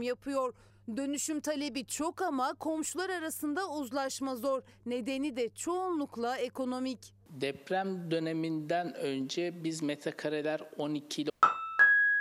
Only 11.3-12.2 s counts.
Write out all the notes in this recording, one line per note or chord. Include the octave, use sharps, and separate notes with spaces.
E6
G#6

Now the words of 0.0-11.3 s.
yapıyor. Dönüşüm talebi çok ama komşular arasında uzlaşma zor. Nedeni de çoğunlukla ekonomik. Deprem döneminden önce biz metrekareler 12 ile